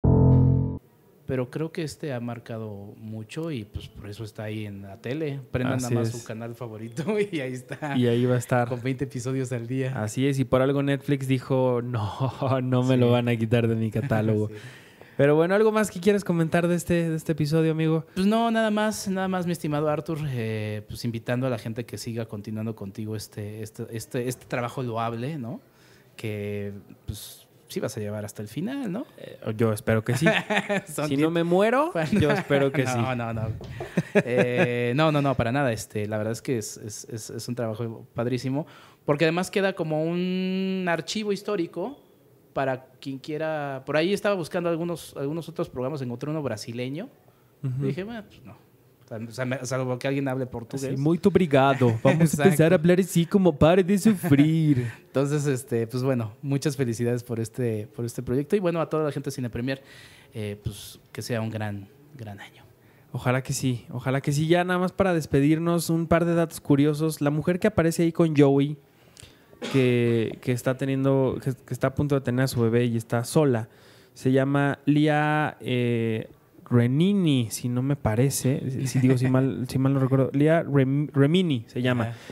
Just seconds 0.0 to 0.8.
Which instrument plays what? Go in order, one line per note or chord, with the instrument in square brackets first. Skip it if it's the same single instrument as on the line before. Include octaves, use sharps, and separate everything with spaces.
[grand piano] F1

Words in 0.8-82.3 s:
Pero creo que este ha marcado mucho y pues por eso está ahí en la tele. Prendan Así nada más es. su canal favorito y ahí está. Y ahí va a estar. Con 20 episodios al día. Así es, y por algo Netflix dijo, no, no me Sí. lo van a quitar de mi catálogo. Sí. Pero bueno, ¿algo más que quieres comentar de este, de este episodio, amigo? Pues no, nada más, nada más, mi estimado Arthur, eh, pues invitando a la gente que siga continuando contigo este, este, este, este trabajo loable, ¿no? Que pues sí vas a llevar hasta el final, ¿no? Eh, yo espero que sí. Si no me muero, yo espero que no, sí. No, no, Eh, no, no, no, para nada. Este, la verdad es que es, es- es- es un trabajo padrísimo, porque además queda como un archivo histórico para quien quiera. Por ahí estaba buscando algunos, algunos otros programas, encontré uno brasileño. Y dije, bueno, pues no. Salvo que alguien hable portugués. Sí, muy obrigado. Vamos a empezar a hablar así como pare de sufrir. Entonces, este, pues bueno, muchas felicidades por este, por este proyecto y bueno, a toda la gente de Cine Premier, eh, pues que sea un gran, gran año. Ojalá que sí, ojalá que sí. Ya nada más para despedirnos, un par de datos curiosos. La mujer que aparece ahí con Joey, que, que está teniendo, que, que está a punto de tener a su bebé y está sola, se llama Lia eh, Renini, si no me parece, si, digo si mal, si mal no recuerdo. Lia Rem- Remini se llama.